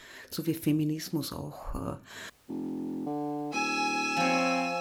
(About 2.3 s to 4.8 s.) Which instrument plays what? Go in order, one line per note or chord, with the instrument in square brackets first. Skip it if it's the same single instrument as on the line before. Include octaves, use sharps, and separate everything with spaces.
[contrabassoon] F1
D3
[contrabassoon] D#1 [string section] G#5 E6
[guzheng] F3 C#5 [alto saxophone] C4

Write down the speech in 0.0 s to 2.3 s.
So wie Feminismus auch